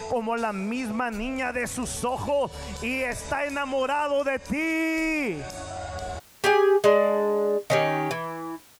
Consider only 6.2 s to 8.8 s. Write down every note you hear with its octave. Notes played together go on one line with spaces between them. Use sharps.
G4 G#4 G#5
G#3 D4
D#3 C#4 G4
E3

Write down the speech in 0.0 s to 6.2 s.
como la misma niña de sus ojos y está enamorado de ti.